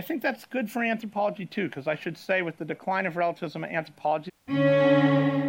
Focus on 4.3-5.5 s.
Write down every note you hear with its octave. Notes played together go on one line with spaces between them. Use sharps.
D3 C#4